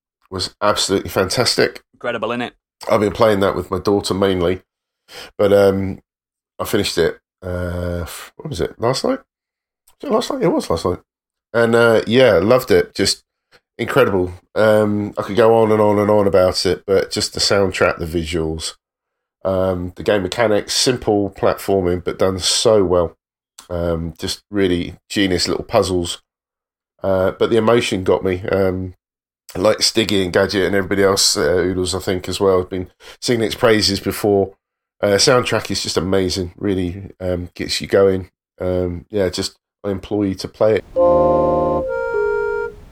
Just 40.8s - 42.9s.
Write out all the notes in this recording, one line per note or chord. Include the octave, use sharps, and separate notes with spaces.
D#2 D4 F4 C5
A#4
G#4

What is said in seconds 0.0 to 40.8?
was absolutely fantastic. incredible, isn't it? I've been playing that with my daughter mainly, but um, I finished it. Uh, what was it? Last night? Was it last night? It was last night. And uh, yeah, loved it. Just incredible. Um, I could go on and on and on about it, but just the soundtrack, the visuals, um, the game mechanics, simple platforming, but done so well. Um, just really genius little puzzles. Uh, but the emotion got me. Um, like Stiggy and Gadget and everybody else, uh, Oodles, I think, as well, have been singing its praises before. Uh, soundtrack is just amazing. Really um, gets you going. Um, yeah, just I implore you to play it.